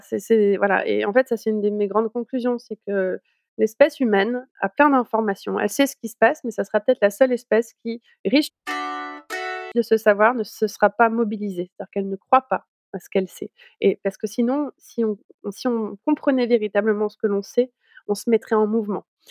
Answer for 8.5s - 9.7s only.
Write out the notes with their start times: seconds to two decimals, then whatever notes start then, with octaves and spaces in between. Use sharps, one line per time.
8.67 D4 F#4 C5 E5
9.30 F#4 A4 E5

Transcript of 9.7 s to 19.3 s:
de ce savoir, ne se sera pas mobilisée. C'est-à-dire qu'elle ne croit pas à ce qu'elle sait. Et parce que sinon, si on, comprenait véritablement ce que l'on sait, on se mettrait en mouvement.